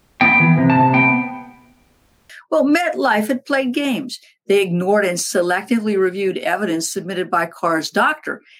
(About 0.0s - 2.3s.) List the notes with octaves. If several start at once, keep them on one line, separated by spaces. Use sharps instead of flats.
B3 G5
E3
C3
A5
C3
B3 G5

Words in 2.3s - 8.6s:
Well, MetLife had played games. They ignored and selectively reviewed evidence submitted by Carr's doctor,